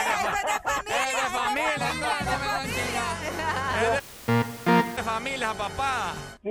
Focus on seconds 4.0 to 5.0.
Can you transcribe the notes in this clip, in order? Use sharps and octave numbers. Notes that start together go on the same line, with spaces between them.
A#2
F3 A#3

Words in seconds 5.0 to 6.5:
de familia, papá. Sí,